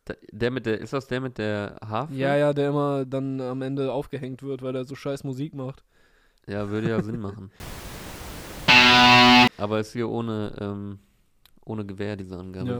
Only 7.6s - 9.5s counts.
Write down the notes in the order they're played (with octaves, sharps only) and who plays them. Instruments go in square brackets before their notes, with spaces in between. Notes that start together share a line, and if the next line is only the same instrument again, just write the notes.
[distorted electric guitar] B2